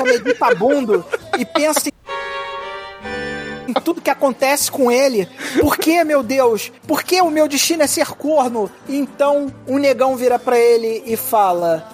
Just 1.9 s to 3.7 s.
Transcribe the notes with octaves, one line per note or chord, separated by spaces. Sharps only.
G4 G#4 A#4 C#5
G4 A#4 D5
D2 A3 G4 B4 G5 A6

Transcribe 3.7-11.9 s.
em tudo que acontece com ele. Por que, meu Deus? Por que o meu destino é ser corno? E então um negão vira pra ele e fala: